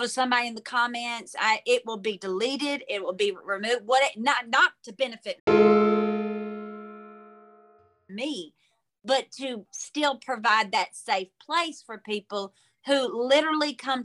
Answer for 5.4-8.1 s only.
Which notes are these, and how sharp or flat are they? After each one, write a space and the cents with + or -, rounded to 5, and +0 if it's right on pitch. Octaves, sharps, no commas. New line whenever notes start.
G#3 +25 F4 +0 A4 +0